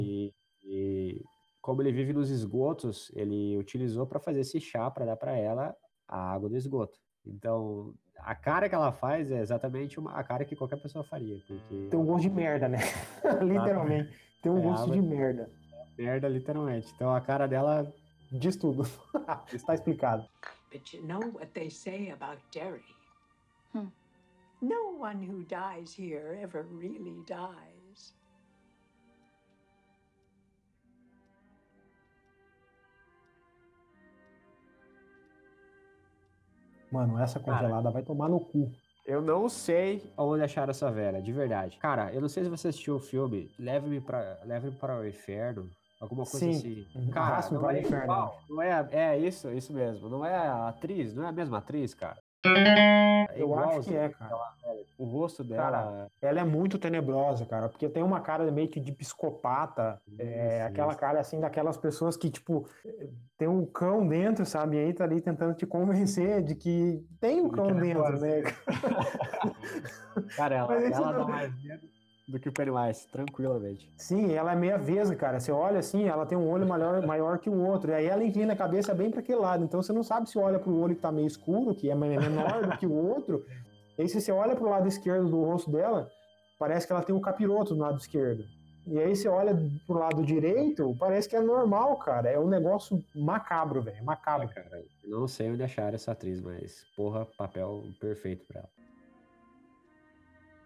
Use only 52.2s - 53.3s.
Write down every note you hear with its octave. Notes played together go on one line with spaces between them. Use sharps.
F#3
G3
G#3
G#3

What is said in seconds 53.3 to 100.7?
É Eu acho que é, cara. O rosto dela. Ela é muito tenebrosa, cara, porque tem uma cara meio que de psicopata. É, Isso, aquela isso. cara assim daquelas pessoas que, tipo, tem um cão dentro, sabe? E aí tá ali tentando te convencer de que tem um cão é dentro, né? Cara, ela, ela não- dá mais medo do que o Pennywise, tranquilamente. Sim, ela é meia vesga, cara. Você olha assim, ela tem um olho maior, maior que o outro. E aí ela inclina a cabeça bem para aquele lado. Então você não sabe se olha pro olho que tá meio escuro, que é menor do que o outro. E aí se você olha pro lado esquerdo do rosto dela, parece que ela tem um capiroto no lado esquerdo. E aí você olha pro lado direito, parece que é normal, cara. É um negócio macabro, velho. Macabro. Cara, eu não sei onde achar essa atriz, mas, porra, papel perfeito pra ela.